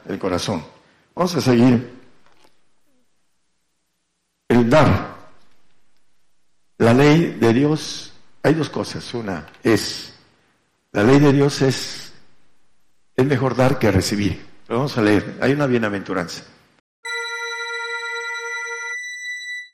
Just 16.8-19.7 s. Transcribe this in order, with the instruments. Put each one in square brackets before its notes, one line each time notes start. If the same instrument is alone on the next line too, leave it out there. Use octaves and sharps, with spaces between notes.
[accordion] A#4 [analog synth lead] B6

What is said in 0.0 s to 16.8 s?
el corazón. Vamos a seguir. El dar. La ley de Dios, hay dos cosas. Una es, la ley de Dios es, es mejor dar que recibir. vamos a leer. Hay una bienaventuranza.